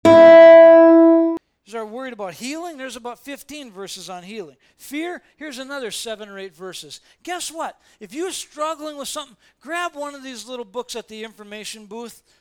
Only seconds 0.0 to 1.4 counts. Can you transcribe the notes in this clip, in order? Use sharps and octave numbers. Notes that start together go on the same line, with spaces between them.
E4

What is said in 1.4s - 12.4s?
Are worried about healing? There's about 15 verses on healing. Fear? Here's another seven or eight verses. Guess what? If you're struggling with something, grab one of these little books at the information booth.